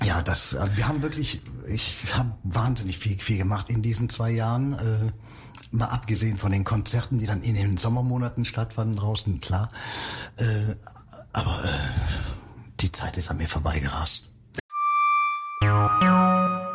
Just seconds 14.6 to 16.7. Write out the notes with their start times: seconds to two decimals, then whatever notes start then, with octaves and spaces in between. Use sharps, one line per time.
14.73 D6
15.62 G#2 D#6
16.01 F#3